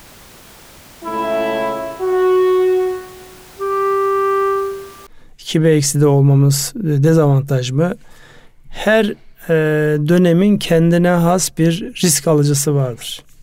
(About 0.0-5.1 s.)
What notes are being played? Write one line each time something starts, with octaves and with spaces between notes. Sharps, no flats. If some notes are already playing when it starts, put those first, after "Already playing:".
C#2 A3 E4
F#4
G4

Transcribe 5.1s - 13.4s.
2B ekside olmamız dezavantaj mı? Her e, dönemin kendine has bir risk alıcısı vardır.